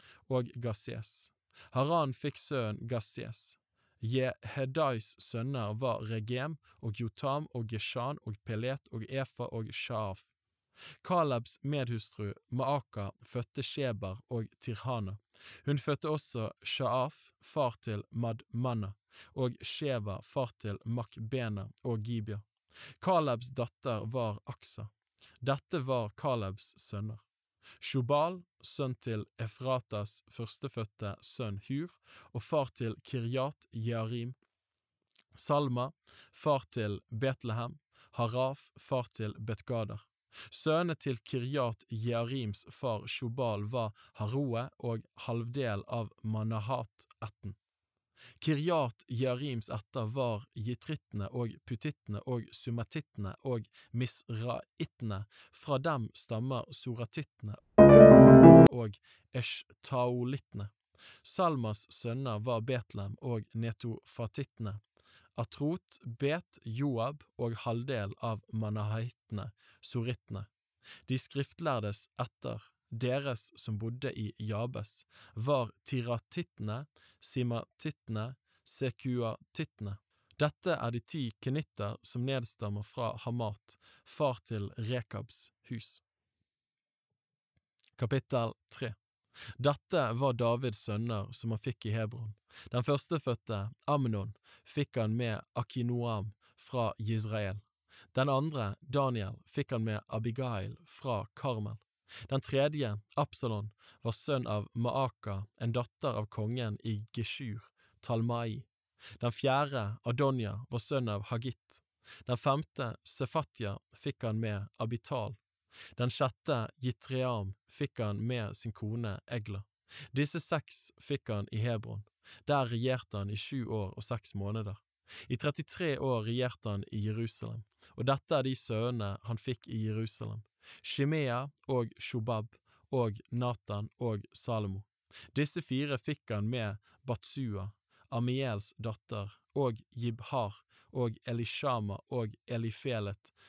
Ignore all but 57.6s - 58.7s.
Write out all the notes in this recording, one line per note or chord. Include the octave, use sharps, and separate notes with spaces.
C#2 D#5
D5
A3
D#5
C3
C3
E3 E5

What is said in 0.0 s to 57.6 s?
og Gassies. Haran fikk sønnen Gasses. Jehedais sønner var Regem og Jotam og Geshan og Pelet og Efa og Shaaf. Kalebs medhustru Maaka fødte Sheber og Tirhana. Hun fødte også Shaaf, far til Madmanna, og Sheba, far til Makbena og Gibia. Kalebs datter var Aksa. Dette var Kalebs sønner. Shubal, sønn til Efratas førstefødte sønn Hur, og far til Kiryat Jearim. Salma, far til Betlehem. Haraf, far til Betgader. Sønnene til Kiryat Jearims far Shobal var Haroe og halvdel av Manahat-ætten. Kiryat Jearims ætter var jitrittene og putittene og sumatittene og misraittene, fra dem stammer soratittene